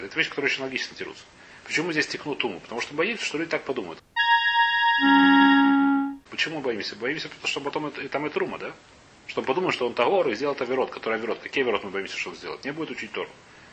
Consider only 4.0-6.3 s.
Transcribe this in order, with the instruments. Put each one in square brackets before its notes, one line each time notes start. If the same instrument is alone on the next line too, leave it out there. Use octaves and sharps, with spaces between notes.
[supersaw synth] A#5 G#6
[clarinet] C#4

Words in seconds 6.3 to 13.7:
Почему боимся? Боимся, потому что потом это, и там и трума, да? Чтобы подумать, что он Тагор и сделал Аверот, который Аверот. Какие Аверот мы боимся, что он сделает? Не будет учить Тору.